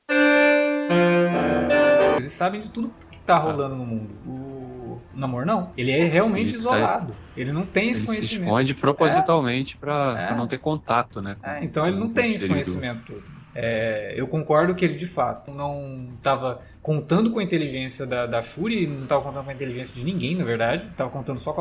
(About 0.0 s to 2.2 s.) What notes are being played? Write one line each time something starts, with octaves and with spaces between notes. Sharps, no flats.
D4 C5
F3
E2 D3 D#3
C3 D4 D5
D#2 D#3 B3 G4 A4 A#4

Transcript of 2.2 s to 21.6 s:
Eles sabem de tudo que tá rolando no mundo. O Namor não. Ele é realmente Ele tá- isolado. Ele não tem esse Ele se conhecimento. esconde propositalmente pra, É. pra não ter contato, né? com- É, então ele não tem esse conhecimento todo. É, eu concordo que ele de fato não estava contando com a inteligência da, da Shuri, não estava contando com a inteligência de ninguém, na verdade, estava contando só com